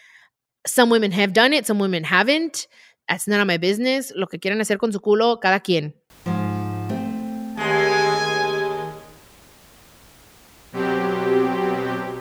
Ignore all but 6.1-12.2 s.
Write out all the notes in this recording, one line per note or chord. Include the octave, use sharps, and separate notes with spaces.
G#2 F3
A3 C4
D#2 G#3 G#5
B2 F#3 C4 G4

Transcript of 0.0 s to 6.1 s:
some women have done it some women haven't that's none of my business lo que quieran hacer con su culo cada quien.